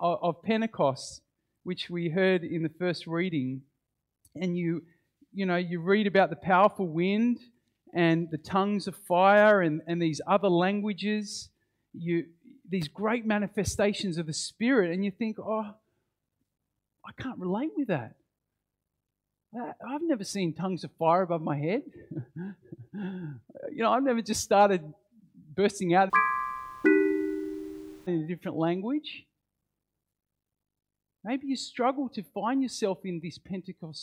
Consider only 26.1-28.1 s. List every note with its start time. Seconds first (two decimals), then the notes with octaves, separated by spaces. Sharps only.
26.13 C6 D6 D#6 G#6 B6 D7
26.84 D#4 F#4 G4 F#6 B6 D#7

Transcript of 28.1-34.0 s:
in a different language. Maybe you struggle to find yourself in this Pentecost